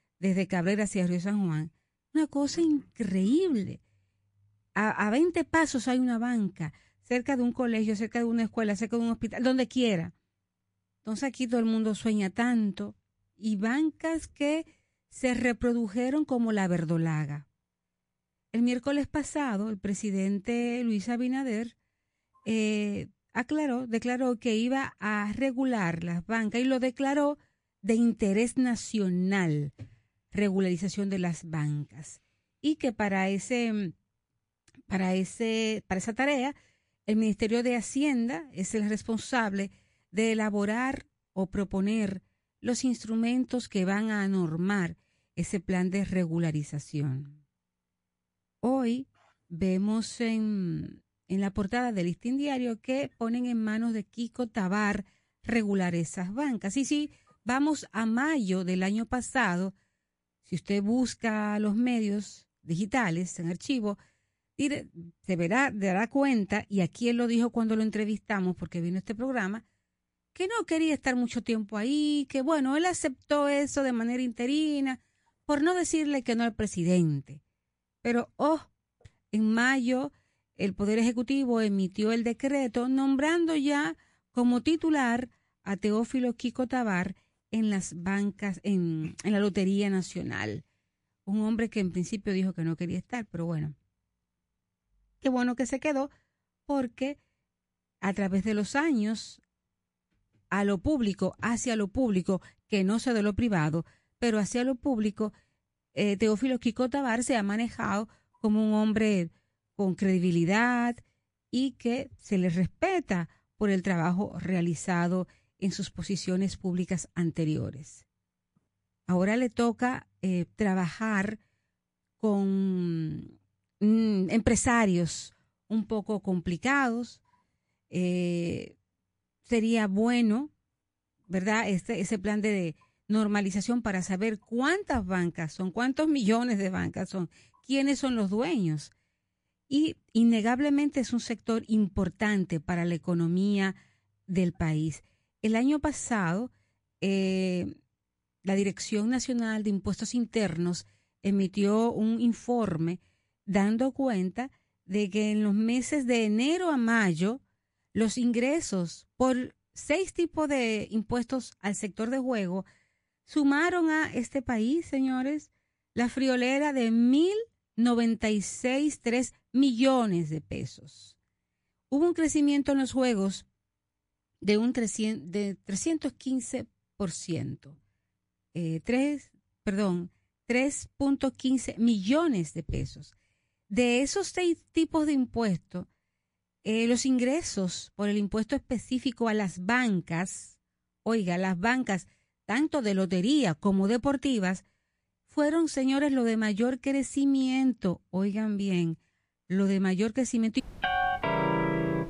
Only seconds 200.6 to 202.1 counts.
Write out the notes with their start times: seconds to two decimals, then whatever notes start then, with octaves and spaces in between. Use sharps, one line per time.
200.84 C#5 F#5 G5
201.23 C#3 E3 G3 E4 A#4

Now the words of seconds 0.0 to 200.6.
desde Cabrera hacia Río San Juan. Una cosa increíble. A, a 20 pasos hay una banca, cerca de un colegio, cerca de una escuela, cerca de un hospital, donde quiera. Entonces aquí todo el mundo sueña tanto. Y bancas que se reprodujeron como la verdolaga. El miércoles pasado, el presidente Luis Abinader eh, aclaró, declaró que iba a regular las bancas y lo declaró de interés nacional, regularización de las bancas. Y que para ese, para ese, para esa tarea, el Ministerio de Hacienda es el responsable de elaborar o proponer los instrumentos que van a normar ese plan de regularización. Hoy vemos en, en la portada del listín diario que ponen en manos de Kiko Tabar regular esas bancas. Y sí, vamos a mayo del año pasado, si usted busca los medios digitales en archivo, se verá, dará cuenta, y aquí él lo dijo cuando lo entrevistamos, porque vino este programa, que no quería estar mucho tiempo ahí, que bueno, él aceptó eso de manera interina, por no decirle que no al presidente. Pero, oh, en mayo el Poder Ejecutivo emitió el decreto nombrando ya como titular a Teófilo Kiko Tabar en las bancas, en, en la Lotería Nacional. Un hombre que en principio dijo que no quería estar, pero bueno. Qué bueno que se quedó porque a través de los años, a lo público, hacia lo público, que no sea de lo privado, pero hacia lo público, eh, Teófilo Kiko Tabar se ha manejado como un hombre con credibilidad y que se le respeta por el trabajo realizado en sus posiciones públicas anteriores. Ahora le toca eh, trabajar con mm, empresarios, un poco complicados. Eh, sería bueno, ¿verdad? Este, ese plan de normalización para saber cuántas bancas son, cuántos millones de bancas son, quiénes son los dueños. Y innegablemente es un sector importante para la economía del país. El año pasado, eh, la Dirección Nacional de Impuestos Internos emitió un informe dando cuenta de que en los meses de enero a mayo, los ingresos por seis tipos de impuestos al sector de juego sumaron a este país, señores, la friolera de mil noventa y seis tres millones de pesos. Hubo un crecimiento en los juegos de un 300, de 315%. Eh, tres, perdón, 3.15 millones de pesos. De esos seis tipos de impuestos, eh, los ingresos por el impuesto específico a las bancas, oiga, las bancas, tanto de lotería como deportivas, fueron, señores, lo de mayor crecimiento, oigan bien, lo de mayor crecimiento.